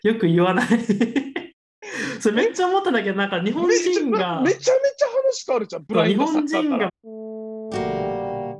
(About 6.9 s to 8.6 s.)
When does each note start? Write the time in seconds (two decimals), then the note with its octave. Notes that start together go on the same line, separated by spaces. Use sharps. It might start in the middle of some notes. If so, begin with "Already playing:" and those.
7.07 A3
7.71 A#1 B2 D3 G3 A#3 F#4 G4